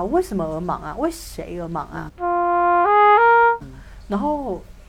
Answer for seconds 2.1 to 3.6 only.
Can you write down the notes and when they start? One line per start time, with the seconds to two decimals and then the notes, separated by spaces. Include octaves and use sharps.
2.21 F4
2.85 G#4
3.18 A#4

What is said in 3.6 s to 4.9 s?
嗯然后